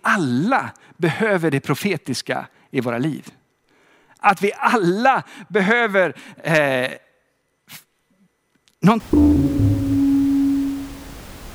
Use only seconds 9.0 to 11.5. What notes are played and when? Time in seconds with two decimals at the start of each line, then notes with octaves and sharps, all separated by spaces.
9.13 E2 D4
9.35 C#3 C#4
9.59 G#2 C#4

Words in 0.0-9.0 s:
alla behöver det profetiska i våra liv. Att vi alla behöver eh, någon